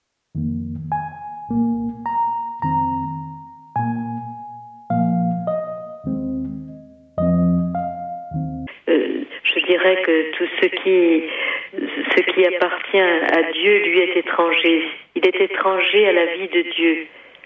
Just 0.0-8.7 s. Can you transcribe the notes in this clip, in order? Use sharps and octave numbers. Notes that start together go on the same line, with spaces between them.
F2 D#3 A#3
G#5
C2 A#2 A#3
A#5
F2 D#3 C4 A#5
A#2 A#3 G#5
A#2 F3 A#3 F5
D#5
D#2 D#3 G#3 C4
F2 F3 C4 D#5
F5
D#2 D#3 C4